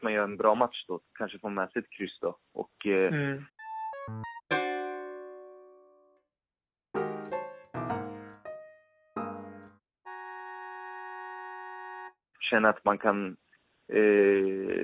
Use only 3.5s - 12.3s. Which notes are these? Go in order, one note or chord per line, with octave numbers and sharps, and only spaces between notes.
A5
C#5
A2
A#5
D4 F#4 C5 D5
D#3 G#3 D#4 F#4 G4 A#4
C5 C#5 A5
B1 E3 D6
G#2 A#3 F#5 A#5
D#5
G2 G#3 A#3 D#6 E6
F#4 G#5 A#5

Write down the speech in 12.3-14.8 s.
känna att man kan eh,